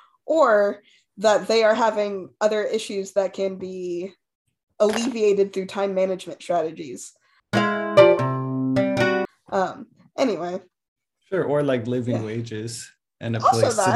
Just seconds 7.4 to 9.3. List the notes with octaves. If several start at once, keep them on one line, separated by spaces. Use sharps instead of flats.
G#3 E4 F5
F3 G4 D5
C3
G3
G3 F#4